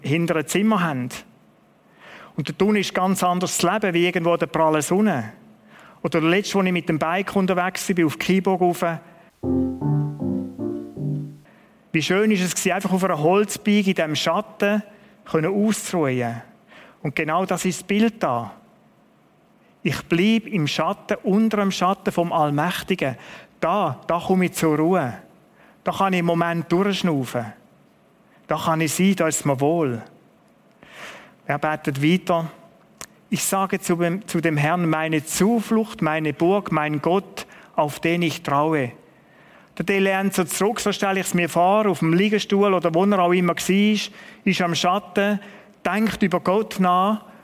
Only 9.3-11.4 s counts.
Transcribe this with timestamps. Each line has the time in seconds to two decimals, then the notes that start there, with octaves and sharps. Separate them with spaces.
9.43 F2 C3 F3 C4 G4
9.81 D3 A3 D4 G4
10.20 G2 F3 C4
10.58 A2 A3 D4 F4
10.96 D3 G3 C4 D#4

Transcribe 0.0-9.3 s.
hinteren Zimmer haben. Und der Tun ist ganz anders zu leben, wie irgendwo der pralle Sonne. Oder der als ich mit dem Bike unterwegs war, auf Keyboard rauf.